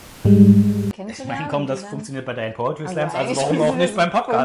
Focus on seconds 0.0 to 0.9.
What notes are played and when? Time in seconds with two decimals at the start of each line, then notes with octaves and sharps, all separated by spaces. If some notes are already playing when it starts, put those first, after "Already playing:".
0.25 G#2 G3 G#3